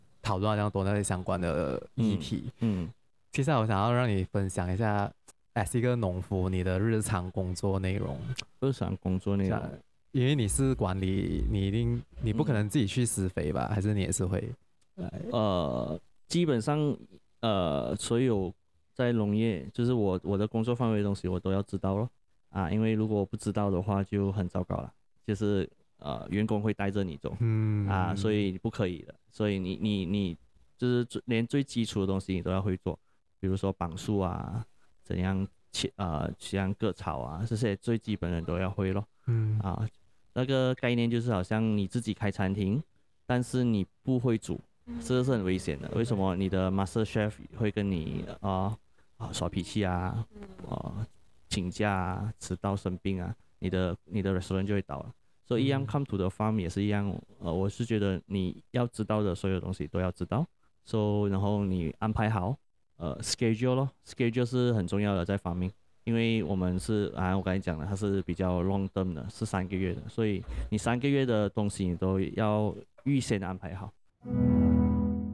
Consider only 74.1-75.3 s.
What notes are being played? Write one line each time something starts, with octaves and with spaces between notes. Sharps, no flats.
B1 E2 G2 B2 G#3 B3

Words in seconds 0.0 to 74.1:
讨论这样多那些相关的议题，嗯，嗯，接下来我想要让你分享一下，as 一个农夫，你的日常工作内容。日常工作内容，因为你是管理，你一定你不可能自己去施肥吧？嗯、还是你也是会？呃，基本上，呃，所有在农业，就是我我的工作范围的东西，我都要知道咯。啊，因为如果不知道的话，就很糟糕了，就是。呃，员工会带着你走，嗯啊，所以不可以的，所以你你你就是连最基础的东西你都要会做，比如说绑树啊，怎样切呃像割草啊，这些最基本的都要会咯，嗯啊，那个概念就是好像你自己开餐厅，但是你不会煮，这个是很危险的。为什么？你的 master chef 会跟你啊 啊耍脾气啊，啊 请假啊，迟到生病啊，你的你的 restaurant 就会倒了。所以一样，come to the farm 也是一样。呃，我是觉得你要知道的所有东西都要知道。So，然后你安排好，呃，schedule 咯，schedule 是很重要的在 farming，因为我们是啊，我刚才讲了，它是比较 long term 的，是三个月的，所以你三个月的东西你都要预先安排好。